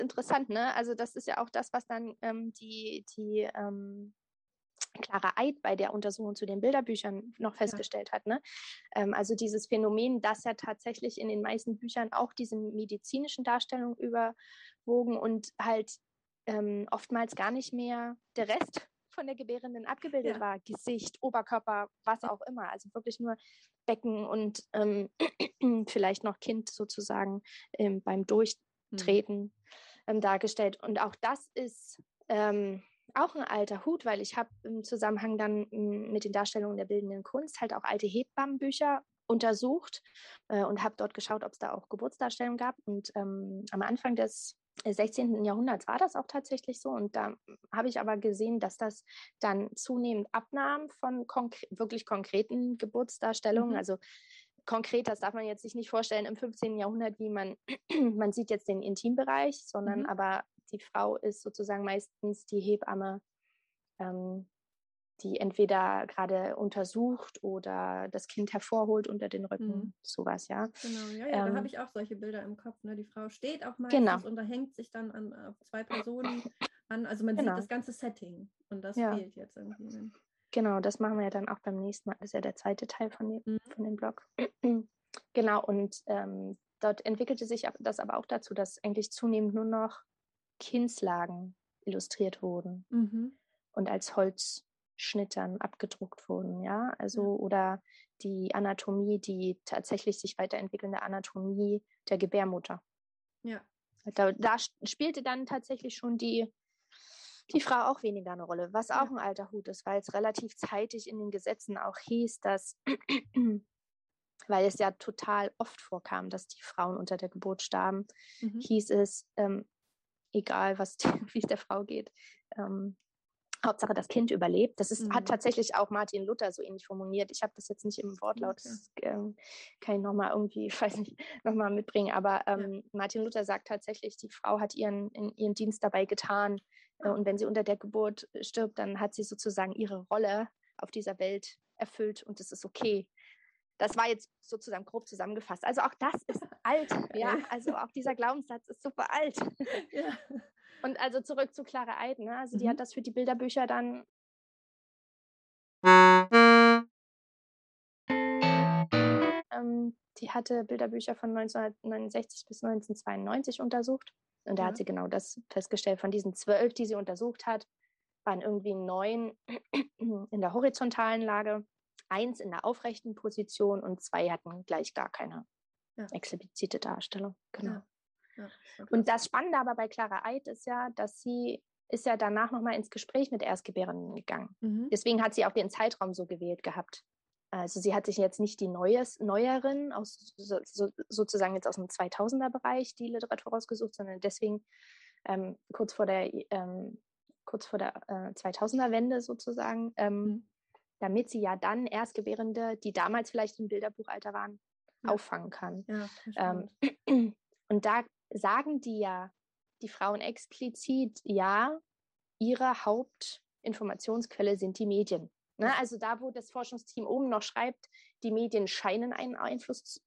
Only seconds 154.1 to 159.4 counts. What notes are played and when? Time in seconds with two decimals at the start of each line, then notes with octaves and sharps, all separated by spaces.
155.85 F#3
156.33 A#3
158.10 C4 A4
158.42 E3 C#5 A5
158.93 A#2 D#4 B4 D5
159.22 E4 F#4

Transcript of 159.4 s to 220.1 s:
ähm, die hatte Bilderbücher von 1969 bis 1992 untersucht. Und da ja. hat sie genau das festgestellt. Von diesen zwölf, die sie untersucht hat, waren irgendwie neun in der horizontalen Lage, eins in der aufrechten Position und zwei hatten gleich gar keine ja. explizite Darstellung. Genau. Ja. Ja, und das Spannende aber bei Clara Eid ist ja, dass sie ist ja danach nochmal ins Gespräch mit Erstgebärenden gegangen. Mhm. Deswegen hat sie auch den Zeitraum so gewählt gehabt. Also sie hat sich jetzt nicht die Neues, Neueren aus so, so, sozusagen jetzt aus dem 2000er Bereich die Literatur rausgesucht, sondern deswegen ähm, kurz vor der ähm, kurz vor der äh, 2000er Wende sozusagen, ähm, mhm. damit sie ja dann Erstgebärende, die damals vielleicht im Bilderbuchalter waren, ja. auffangen kann. Ja, ähm, und da sagen die ja, die Frauen explizit, ja, ihre Hauptinformationsquelle sind die Medien. Ne? Also da, wo das Forschungsteam oben noch schreibt, die Medien scheinen einen Einfluss